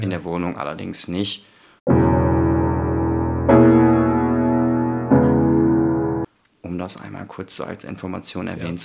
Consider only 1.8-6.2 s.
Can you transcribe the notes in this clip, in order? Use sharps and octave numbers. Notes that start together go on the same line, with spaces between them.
E1 E2 C#3 F#3 C#4
B2 A#3 E4 G#4 C#5
E2 C#3 E3 G#3 B3